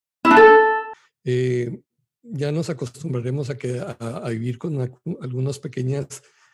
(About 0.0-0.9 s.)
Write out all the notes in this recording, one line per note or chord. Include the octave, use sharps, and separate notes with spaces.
E4
D4
A4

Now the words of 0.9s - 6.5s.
Eh, ya nos acostumbraremos a, que, a, vivir con algunas pequeñas